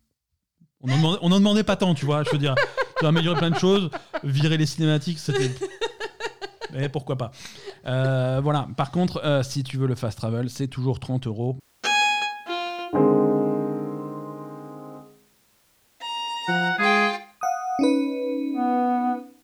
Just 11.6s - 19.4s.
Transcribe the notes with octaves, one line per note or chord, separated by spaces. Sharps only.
G#5
F4
D3 D#3 G#3 C4 G#4
A#5
F3 F#5
G#3 F4 G#4 G5
F5 F#5 D#6
C#4 D#4 B4
B3